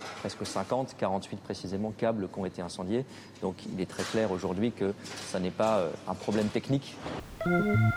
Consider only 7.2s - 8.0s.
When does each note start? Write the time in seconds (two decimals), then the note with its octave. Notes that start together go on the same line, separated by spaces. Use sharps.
7.41 E5
7.46 F3 F5
7.59 G#3
7.74 A2